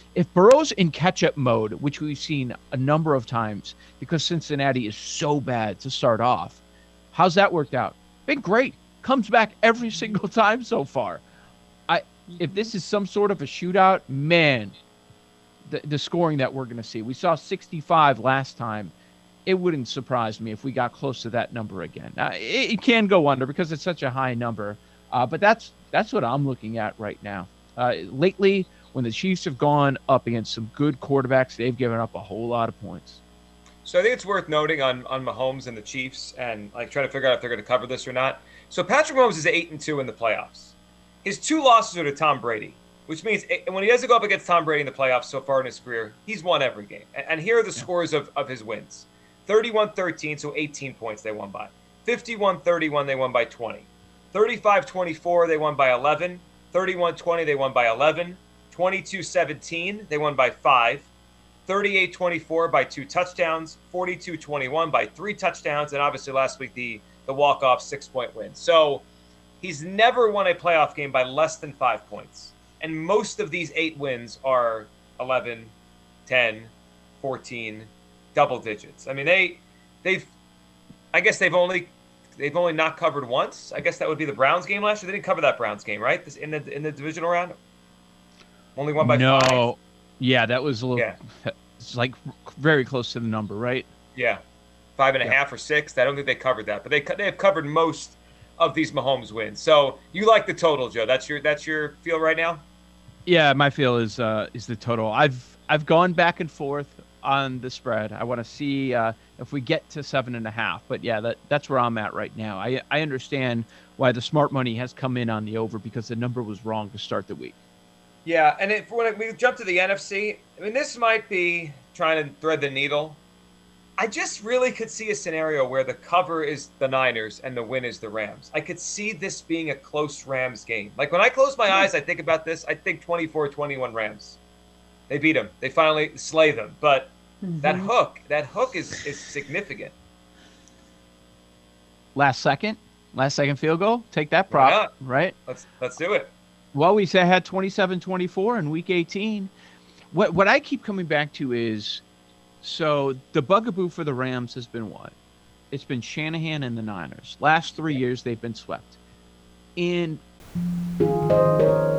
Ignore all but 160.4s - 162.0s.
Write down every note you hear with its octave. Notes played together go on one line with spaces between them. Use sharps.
F3
F3
D#3 F4 G#4
D#3
C5 D#5
D#3
A#4 C#5
D#3